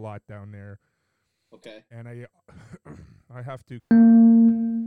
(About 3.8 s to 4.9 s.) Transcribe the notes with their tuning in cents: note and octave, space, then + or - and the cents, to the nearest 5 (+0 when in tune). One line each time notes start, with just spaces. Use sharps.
A#3 -30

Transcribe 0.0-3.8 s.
lot down there, Okay. and I I have to